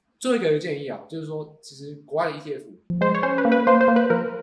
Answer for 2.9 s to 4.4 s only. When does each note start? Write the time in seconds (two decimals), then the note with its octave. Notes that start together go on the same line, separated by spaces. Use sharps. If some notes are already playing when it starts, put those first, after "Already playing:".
Already playing: F3
3.01 G#3 C5
3.15 C#5
3.23 C#4 C5
3.38 B4
3.45 A#3
3.52 B4
3.67 A#3 C5
3.81 C5
3.88 A#3
3.96 B4
4.10 F3 A#4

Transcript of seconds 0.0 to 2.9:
最后一个建议啊，就是说其实国外的 ETF